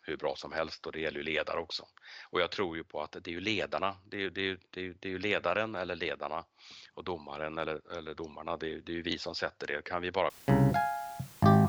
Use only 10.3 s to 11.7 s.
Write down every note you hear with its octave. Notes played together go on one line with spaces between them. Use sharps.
C2 C#3
F5 G#5
G#1 G4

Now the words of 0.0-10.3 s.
hur bra som helst och det gäller ju ledare också. Och jag tror ju på att det är ju ledarna, det är ju, det är, det är, det är ju ledaren eller ledarna och domaren eller, eller domarna, det är, det är ju vi som sätter det. Kan vi bara